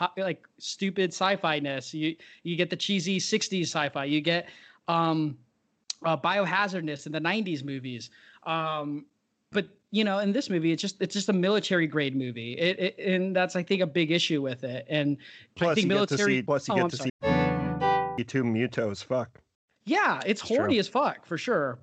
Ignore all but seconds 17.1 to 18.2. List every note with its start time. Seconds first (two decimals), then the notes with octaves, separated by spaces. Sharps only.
17.23 E2 C#3 F#3 B3 D4 A4 C#5
17.80 G4 B4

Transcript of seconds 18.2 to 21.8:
see two mutos fuck Yeah, it's horny true. as fuck for sure.